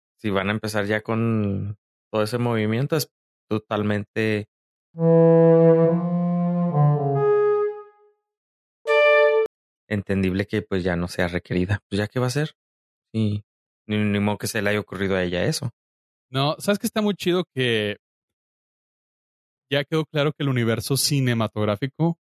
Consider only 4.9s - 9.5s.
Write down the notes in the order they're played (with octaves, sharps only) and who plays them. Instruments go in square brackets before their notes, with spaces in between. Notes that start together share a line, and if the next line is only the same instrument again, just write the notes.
[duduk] E3
F3
D3
C#3
G#4
[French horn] A4 [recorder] D5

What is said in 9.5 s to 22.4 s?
entendible que pues ya no sea requerida. Pues ya qué va a hacer. Sí, ni, ni modo que se le haya ocurrido a ella eso. No, sabes que está muy chido que ya quedó claro que el universo cinematográfico